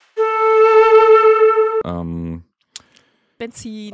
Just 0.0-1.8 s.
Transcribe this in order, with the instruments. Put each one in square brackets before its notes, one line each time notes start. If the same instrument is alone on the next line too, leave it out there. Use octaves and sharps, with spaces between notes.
[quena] A4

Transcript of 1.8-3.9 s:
Ähm, Benzin.